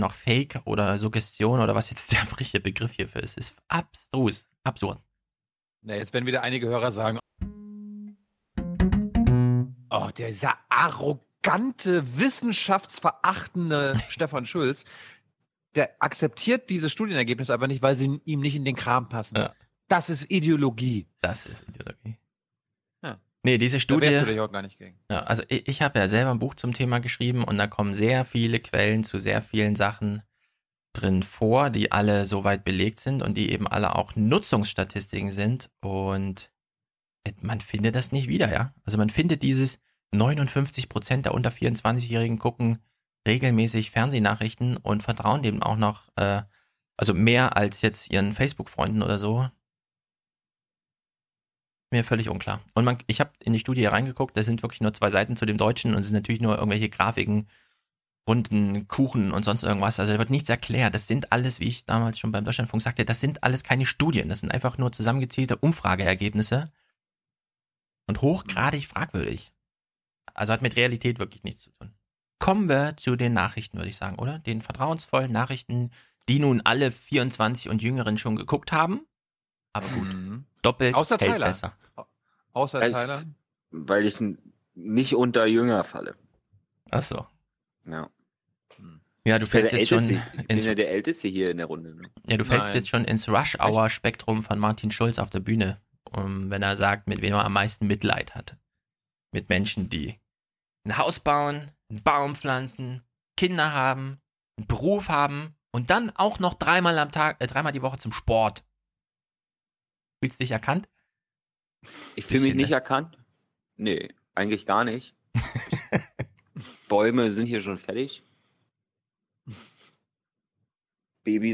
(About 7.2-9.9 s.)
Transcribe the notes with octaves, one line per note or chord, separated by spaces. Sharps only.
G#3
F3
F#3
G#3
A#3
B2